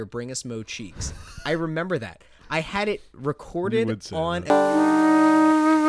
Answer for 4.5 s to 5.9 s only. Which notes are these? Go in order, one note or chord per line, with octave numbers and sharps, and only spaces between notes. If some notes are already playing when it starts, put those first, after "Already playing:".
Already playing: D3 G3 D4
D#4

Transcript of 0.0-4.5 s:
Bring us Mo Cheeks. I remember that. I had it recorded on that.